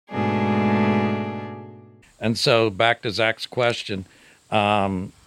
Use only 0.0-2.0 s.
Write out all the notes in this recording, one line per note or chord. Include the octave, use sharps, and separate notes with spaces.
G#2 B2 G#3 A3 D4 G#4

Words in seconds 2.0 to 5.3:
And so, back to Zach's question, um,